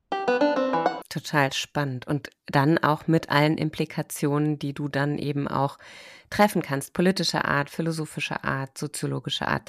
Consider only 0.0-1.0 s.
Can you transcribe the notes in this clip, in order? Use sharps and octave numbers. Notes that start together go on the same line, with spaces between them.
G4
B3
D4
C4
E3
F#5